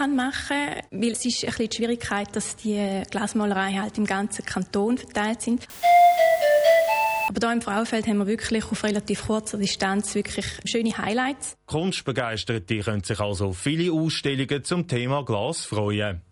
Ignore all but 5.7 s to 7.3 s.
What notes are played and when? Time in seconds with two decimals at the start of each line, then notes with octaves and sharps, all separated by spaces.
5.83 F5
6.18 E5
6.41 D5
6.64 E5
6.88 A5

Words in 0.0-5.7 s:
machen kann, weil es ist ein bisschen die Schwierigkeit, dass die Glasmalereien halt im ganzen Kanton verteilt sind.